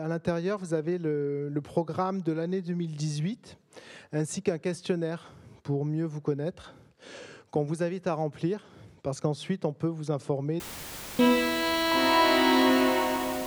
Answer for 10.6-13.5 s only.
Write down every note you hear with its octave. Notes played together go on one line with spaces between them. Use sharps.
B3 E4
C4 D#4 F#4 B5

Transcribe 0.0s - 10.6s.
à l'intérieur, vous avez le, programme de l'année 2018, ainsi qu'un questionnaire pour mieux vous connaître, qu'on vous invite à remplir, parce qu'ensuite, on peut vous informer